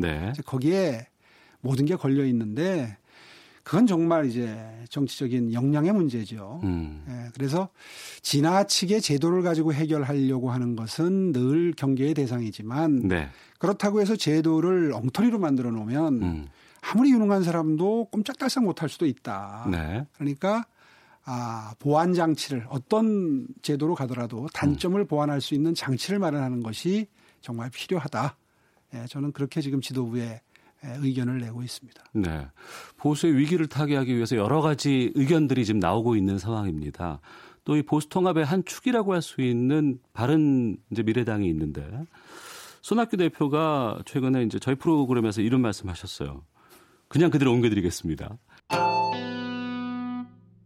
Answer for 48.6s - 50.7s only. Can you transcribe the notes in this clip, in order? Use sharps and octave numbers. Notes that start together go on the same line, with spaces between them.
A2 F3 G3 A5
B3